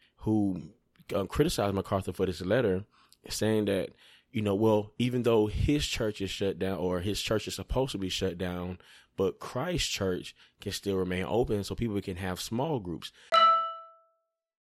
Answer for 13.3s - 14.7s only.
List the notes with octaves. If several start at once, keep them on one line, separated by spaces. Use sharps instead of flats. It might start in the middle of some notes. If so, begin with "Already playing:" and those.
E5 E6 F#7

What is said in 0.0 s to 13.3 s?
who uh, criticized MacArthur for this letter, saying that, you know, well, even though his church is shut down or his church is supposed to be shut down, but Christ church can still remain open so people can have small groups.